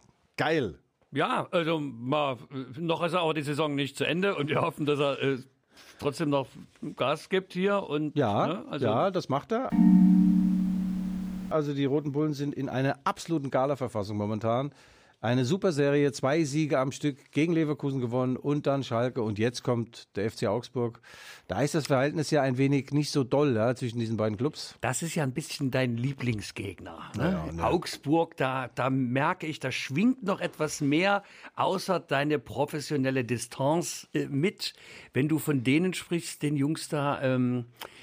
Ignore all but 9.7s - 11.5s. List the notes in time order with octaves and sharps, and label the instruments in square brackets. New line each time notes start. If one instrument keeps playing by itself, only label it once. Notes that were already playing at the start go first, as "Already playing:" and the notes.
[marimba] F3 F#3 A3 A#3 D4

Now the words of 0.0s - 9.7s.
Geil. Ja, also mal, äh, noch ist aber die Saison nicht zu Ende und wir hoffen, dass er äh, trotzdem noch Gas gibt hier und Ja, ne, also ja, das macht er.